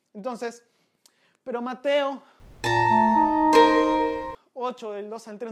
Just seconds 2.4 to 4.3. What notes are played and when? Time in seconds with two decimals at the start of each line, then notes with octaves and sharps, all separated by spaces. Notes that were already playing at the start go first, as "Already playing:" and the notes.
2.64 A#2 A5 A#5
2.90 A3
3.15 D#4
3.53 A#4 C5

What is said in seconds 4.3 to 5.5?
8, del 2 al 3,